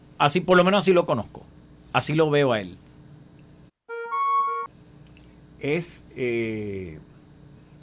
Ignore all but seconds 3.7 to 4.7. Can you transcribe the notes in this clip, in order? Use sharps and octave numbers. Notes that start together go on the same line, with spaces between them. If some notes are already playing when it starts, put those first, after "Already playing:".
A#4
C#6
A#4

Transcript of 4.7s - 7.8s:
Es. eh,